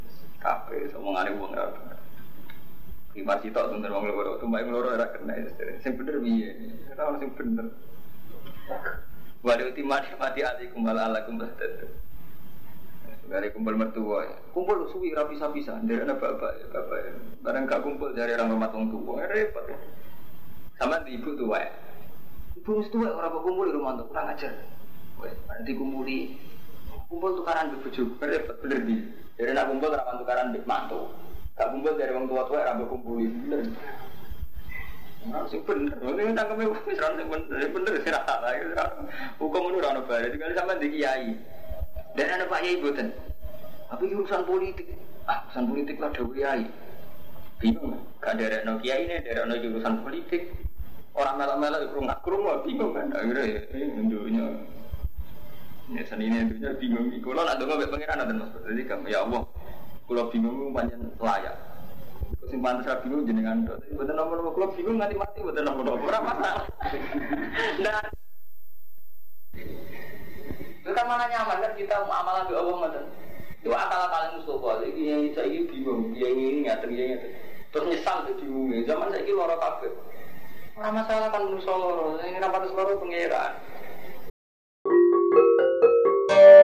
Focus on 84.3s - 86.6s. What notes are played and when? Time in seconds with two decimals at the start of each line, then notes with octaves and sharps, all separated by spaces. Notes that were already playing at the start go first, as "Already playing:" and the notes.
84.85 G4
84.90 F4
85.13 G4
85.32 G4
85.36 A#4
85.59 C5
85.82 A#4
86.05 G4
86.29 G3 A#3 D4